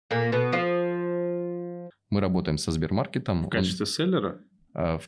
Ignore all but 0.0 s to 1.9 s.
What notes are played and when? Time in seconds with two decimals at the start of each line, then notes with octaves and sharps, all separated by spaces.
0.11 A#2 A#3
0.32 B2 B3
0.53 F3 F4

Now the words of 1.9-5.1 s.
мы работаем со Сбермаркетом. В качестве он, селлера? А, в